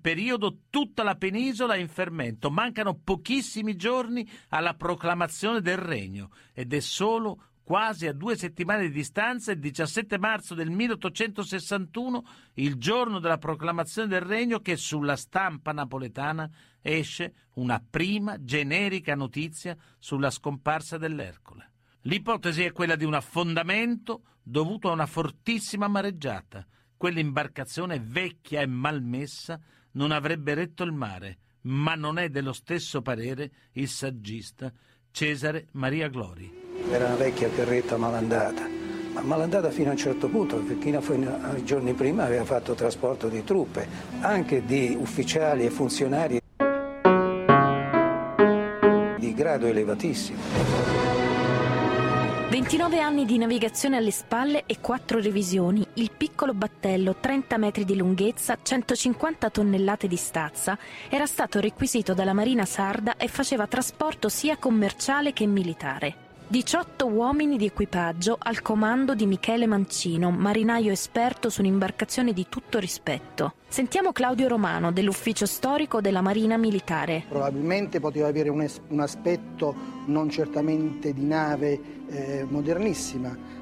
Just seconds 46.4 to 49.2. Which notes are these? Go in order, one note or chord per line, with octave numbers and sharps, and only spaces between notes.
C#4
F#3
C#3
E4
G#3
G#3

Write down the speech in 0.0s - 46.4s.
periodo tutta la penisola è in fermento, mancano pochissimi giorni alla proclamazione del regno ed è solo quasi a due settimane di distanza, il 17 marzo del 1861, il giorno della proclamazione del regno, che sulla stampa napoletana esce una prima generica notizia sulla scomparsa dell'Ercole. L'ipotesi è quella di un affondamento dovuto a una fortissima mareggiata. Quell'imbarcazione vecchia e malmessa non avrebbe retto il mare, ma non è dello stesso parere il saggista Cesare Maria Glori. Era una vecchia carretta malandata, ma malandata fino a un certo punto, perché ai giorni prima aveva fatto trasporto di truppe, anche di ufficiali e funzionari